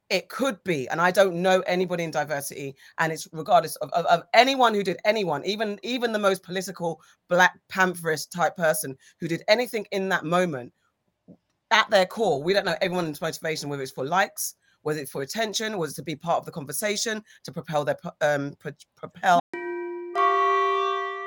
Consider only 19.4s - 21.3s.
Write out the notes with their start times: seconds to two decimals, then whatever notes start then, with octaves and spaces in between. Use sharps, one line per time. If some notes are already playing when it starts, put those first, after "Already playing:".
19.54 F4
20.15 G4 F5 C#6